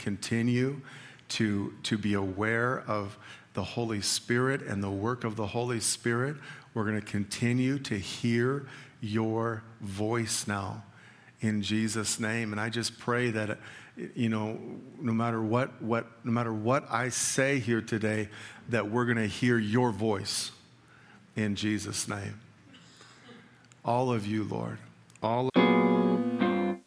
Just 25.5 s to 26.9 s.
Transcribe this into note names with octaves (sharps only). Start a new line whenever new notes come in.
A#2 F#3 B3 G#4
G2 C4 F4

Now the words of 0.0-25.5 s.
continue to, to be aware of the Holy Spirit and the work of the Holy Spirit. We're going to continue to hear your voice now in Jesus' name. And I just pray that, you know, no matter what, what, no matter what I say here today, that we're going to hear your voice in Jesus' name. All of you, Lord, all